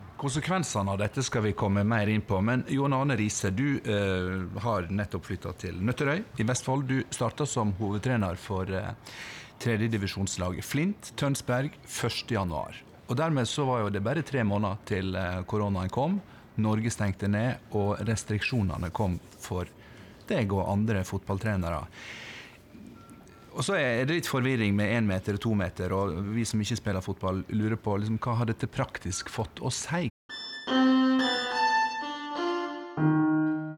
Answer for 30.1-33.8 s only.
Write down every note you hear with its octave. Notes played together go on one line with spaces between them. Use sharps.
A6
C4
B3 A6
A5
D4
D4 F4
D#3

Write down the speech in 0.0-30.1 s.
Konsekvensene av dette skal vi komme mer inn på, men Jon Arne Riise, du eh, har nettopp flytta til Nøtterøy i Vestfold. Du starta som hovedtrener for eh, tredjedivisjonslaget Flint Tønsberg 1.1. Og dermed så var jo det bare tre måneder til eh, koronaen kom. Norge stengte ned, og restriksjonene kom for deg og andre fotballtrenere. Og så er det litt forvirring med én meter og to meter, og vi som ikke spiller fotball, lurer på liksom, hva har dette praktisk fått å si?